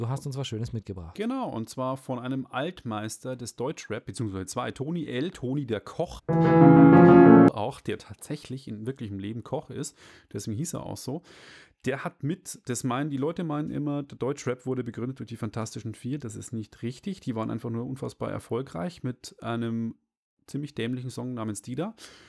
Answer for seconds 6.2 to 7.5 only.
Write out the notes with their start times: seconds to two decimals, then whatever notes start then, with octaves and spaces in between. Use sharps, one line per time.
6.29 E3
6.45 E3
6.61 C#3
6.76 C#3
6.93 F3 C#4
7.08 F3 C#4
7.24 A#2 A3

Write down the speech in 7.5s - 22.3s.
auch, der tatsächlich in wirklichem Leben Koch ist, deswegen hieß er auch so. Der hat mit, das meinen, die Leute meinen immer, der Deutschrap wurde begründet durch die Fantastischen Vier, das ist nicht richtig, die waren einfach nur unfassbar erfolgreich mit einem ziemlich dämlichen Song namens Dida.